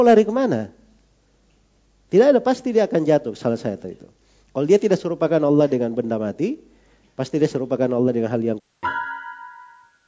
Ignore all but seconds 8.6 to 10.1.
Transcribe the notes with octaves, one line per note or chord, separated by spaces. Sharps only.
A#5 B5 F6 F#6 G#6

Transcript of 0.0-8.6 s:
lari ke mana? Tidak ada, pasti dia akan jatuh salah satu itu. Kalau dia tidak serupakan Allah dengan benda mati, pasti dia serupakan Allah dengan hal yang